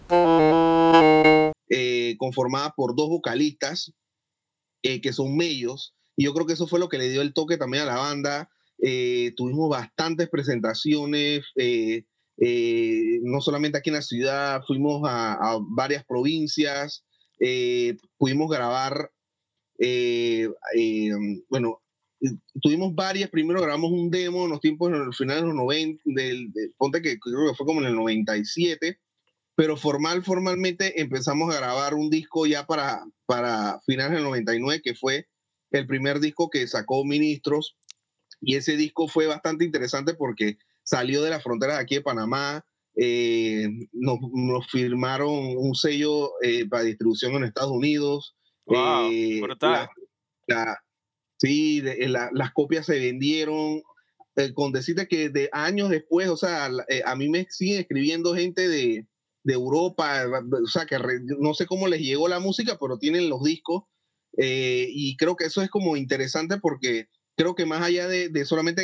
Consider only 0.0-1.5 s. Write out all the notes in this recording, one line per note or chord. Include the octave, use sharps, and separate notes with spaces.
F3
E3
D#3
E3
E3
D#3
D#3